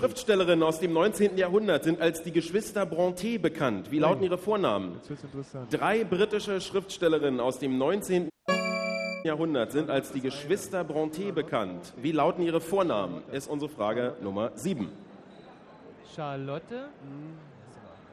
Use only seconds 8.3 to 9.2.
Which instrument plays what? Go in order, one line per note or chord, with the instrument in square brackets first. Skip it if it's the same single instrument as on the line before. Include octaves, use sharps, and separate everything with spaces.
[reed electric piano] F#3 A3 [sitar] C#5 [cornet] E5 [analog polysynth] D7